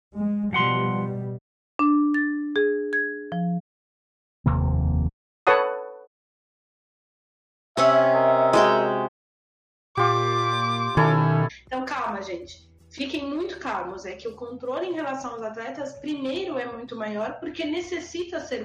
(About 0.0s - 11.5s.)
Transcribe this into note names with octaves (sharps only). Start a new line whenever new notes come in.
G#3
B2 F3 G3 F#5 C6
D4
A6
G#4
G#6
F3
F1 D#2 C3 A#3
A4 B4 C#5 F#5 A5 D#6
C3 C#4 E5 F#5
A#4 D#5 E5
G#3 F#4 G5
A#2 F4 G4 D6
B2 D#3 C#4 E4 A4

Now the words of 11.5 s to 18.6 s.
Então, calma, gente. Fiquem muito calmos. É que o controle em relação aos atletas, primeiro, é muito maior, porque necessita ser